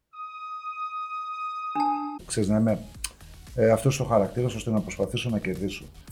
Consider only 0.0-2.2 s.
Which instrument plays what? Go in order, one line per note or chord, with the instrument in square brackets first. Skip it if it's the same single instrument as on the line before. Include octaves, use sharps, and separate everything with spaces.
[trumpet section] D#6
[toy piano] D4 A5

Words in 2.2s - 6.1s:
Ξέρεις, να είμαι ε, αυτός ο χαρακτήρας ώστε να προσπαθήσω να κερδίσω.